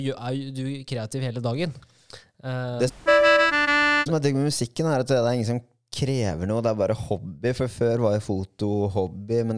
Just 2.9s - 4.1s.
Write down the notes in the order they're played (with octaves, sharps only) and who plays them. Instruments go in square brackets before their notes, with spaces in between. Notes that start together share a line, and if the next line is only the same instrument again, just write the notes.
[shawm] E4 [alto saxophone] D5
[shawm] E4
E4
D4
D4